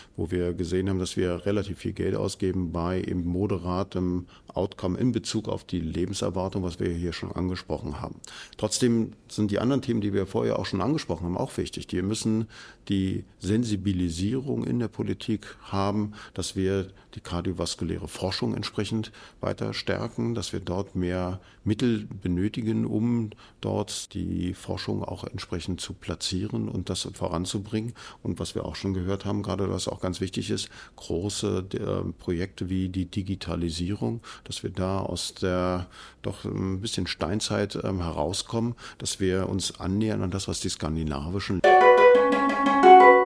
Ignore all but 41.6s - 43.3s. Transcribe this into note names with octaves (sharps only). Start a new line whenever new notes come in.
F#4 D5
B4
B4
C#4
C#4
C#4
C#4
F#4
B4